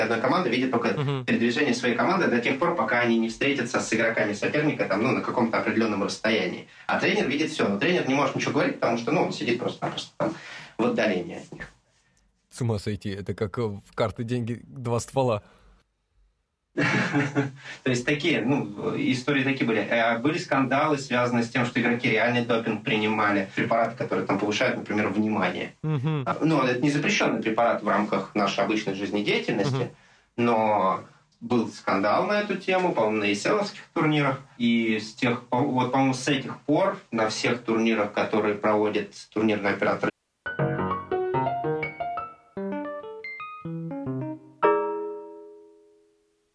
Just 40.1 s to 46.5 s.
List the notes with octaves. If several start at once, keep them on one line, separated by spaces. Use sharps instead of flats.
F#6
F#1
F#2
C#6
F#4
C3
F5
D#3
C#7
F5
E6
G3
D4
D5
A4
C7
D#6
E3
C#4
C3
D#4
E4 G#4 D5 A#5 E6